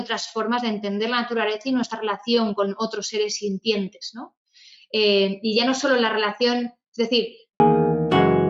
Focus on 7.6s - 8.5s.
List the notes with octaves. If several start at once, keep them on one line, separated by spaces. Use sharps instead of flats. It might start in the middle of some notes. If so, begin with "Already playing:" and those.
Already playing: E2 D#3 A#3 G#4
F#2 C#3 E3 G#3 F#4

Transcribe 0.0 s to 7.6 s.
otras formas de entender la naturaleza y nuestra relación con otros seres sintientes, ¿no? Eh, y ya no solo la relación, es decir,